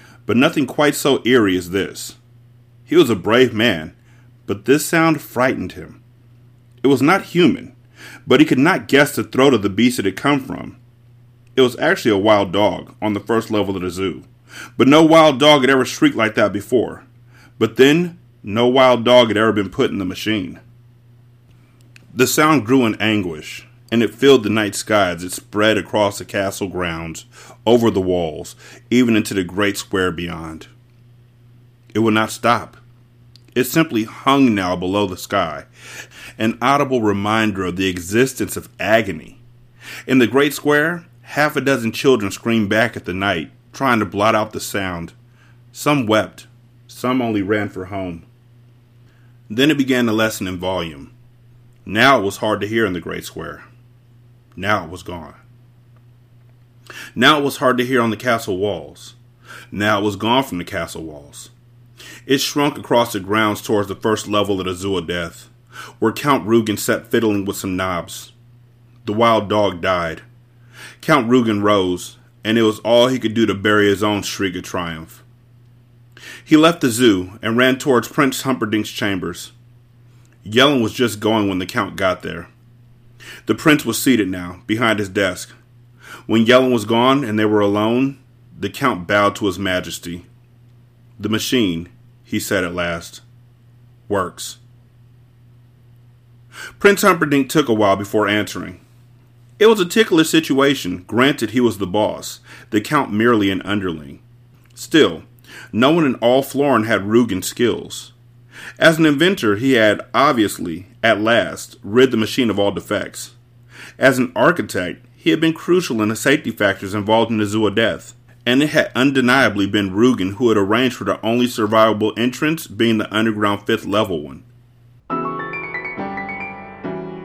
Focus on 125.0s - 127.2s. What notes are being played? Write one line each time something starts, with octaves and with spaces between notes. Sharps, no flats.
C#3 E3 B3 F#4 E6
C#6
A6
D7
C#7
B6
C#7
F#2 D3 G3 D4 G4
B6
C#7
D7
E3 G3 C#4 F#4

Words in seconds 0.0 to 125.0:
but nothing quite so eerie as this. He was a brave man, but this sound frightened him. It was not human, but he could not guess the throat of the beast it had come from. It was actually a wild dog on the first level of the zoo, but no wild dog had ever shrieked like that before. But then no wild dog had ever been put in the machine. The sound grew in anguish, and it filled the night sky as it spread across the castle grounds, over the walls, even into the great square beyond. It would not stop. It simply hung now below the sky, an audible reminder of the existence of agony. In the great square, half a dozen children screamed back at the night, trying to blot out the sound. Some wept, some only ran for home. Then it began to lessen in volume. Now it was hard to hear in the great square. Now it was gone. Now it was hard to hear on the castle walls. Now it was gone from the castle walls. It shrunk across the grounds towards the first level of the Zoo of Death, where Count Rugen sat fiddling with some knobs. The wild dog died. Count Rugen rose, and it was all he could do to bury his own shriek of triumph. He left the zoo and ran towards Prince Humperdinck's chambers. Yellin was just going when the Count got there. The prince was seated now, behind his desk. When Yellin was gone and they were alone, the Count bowed to his majesty. The machine, he said at last, works. Prince Humperdinck took a while before answering. It was a ticklish situation, granted he was the boss, the Count merely an underling. Still, no one in all Florin had Rugen's skills. As an inventor, he had, obviously, at last, rid the machine of all defects. As an architect, he had been crucial in the safety factors involved in the of Death, and it had undeniably been Rugen who had arranged for the only survivable entrance being the underground fifth level one.